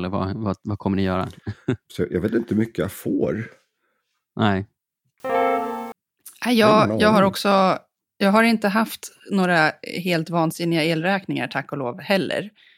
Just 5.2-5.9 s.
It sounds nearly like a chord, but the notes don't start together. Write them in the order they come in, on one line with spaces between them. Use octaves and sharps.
C4 A#3 A4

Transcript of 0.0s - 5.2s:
Eller vad, vad, vad kommer ni göra? Så jag vet inte hur mycket jag får. Nej.